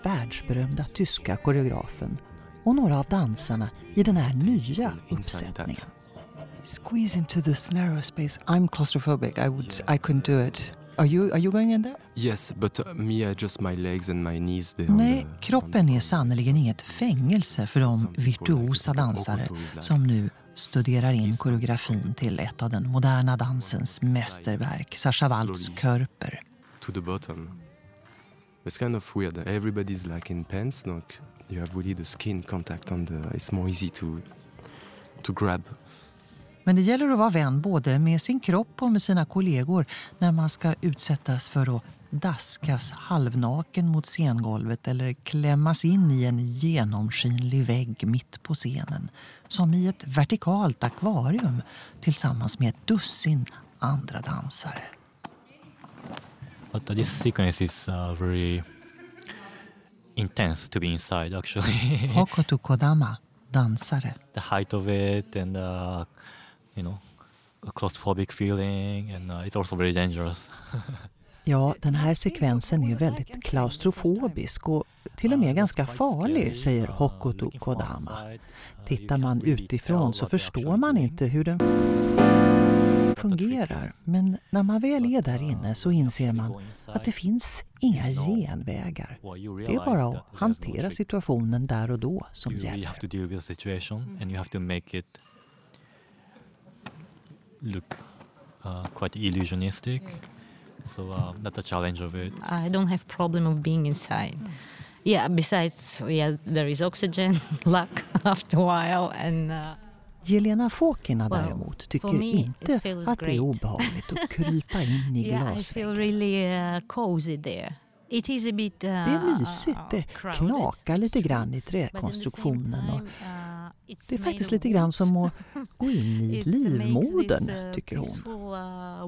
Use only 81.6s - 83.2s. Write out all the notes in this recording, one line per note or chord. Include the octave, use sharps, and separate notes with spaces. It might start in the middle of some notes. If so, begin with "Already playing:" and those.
Already playing: A2 F3 B3 D4 F4
A2 F3 B3 D4 F4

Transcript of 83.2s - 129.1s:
fungerar. Men när man väl är där inne så inser man att det finns inga genvägar. Det är bara att hantera situationen där och då som gäller. Uh, quite illusionistic. So uh, that's a challenge of it. I don't have problem of being inside. Yeah, besides, yeah, there is oxygen, luck after a while, and uh, Jelena Fokina Well, däremot tycker me, inte att det är great. obehagligt att krypa in i yeah, I feel glasväggen. really uh, cozy there. It is a bit uh, Det är mysigt, det crowded, knakar lite grann i träkonstruktionen. Och time, uh, det är faktiskt lite grann som att gå in i livmodern, uh, tycker hon. uh,